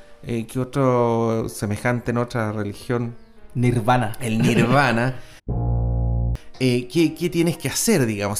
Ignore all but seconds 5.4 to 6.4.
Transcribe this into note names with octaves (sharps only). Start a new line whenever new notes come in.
A#1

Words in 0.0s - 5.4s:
eh, ¿qué otro semejante en otra religión? Nirvana. El nirvana.